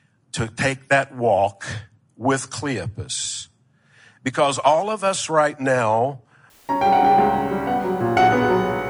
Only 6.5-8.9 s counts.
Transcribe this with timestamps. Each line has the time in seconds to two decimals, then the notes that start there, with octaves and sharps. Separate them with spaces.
6.69 C#4 A#5
6.81 G3 G5
6.93 F#5
7.02 C#3 G5
7.18 C#2
7.35 C#4
7.51 G3
7.67 B3 F#5
7.84 F#3
8.00 A#2
8.17 B1 F#5
8.32 B3
8.49 F#3